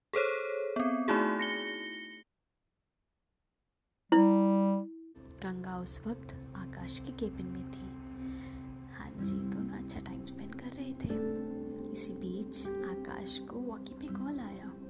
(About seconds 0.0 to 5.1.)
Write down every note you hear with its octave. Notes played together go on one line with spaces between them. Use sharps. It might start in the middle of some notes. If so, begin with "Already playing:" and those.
G#4 A4 C5 C#5
B3 C4
A3 D#4 E4 F#4 G#4
A#6 C#7 G7
G3 E4